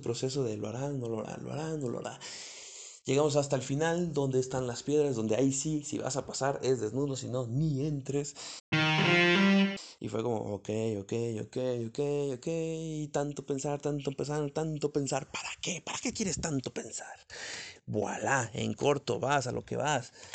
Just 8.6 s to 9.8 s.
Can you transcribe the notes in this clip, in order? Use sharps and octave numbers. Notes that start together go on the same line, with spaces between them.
D#3
G3
F3
G3